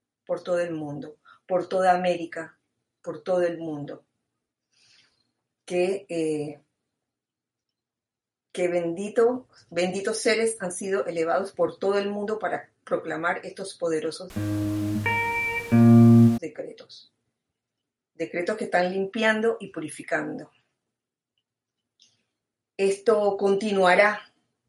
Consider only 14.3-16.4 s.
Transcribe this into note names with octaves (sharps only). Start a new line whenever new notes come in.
G#2
A#4
A#2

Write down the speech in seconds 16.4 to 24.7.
decretos. Decretos que están limpiando y purificando. Esto continuará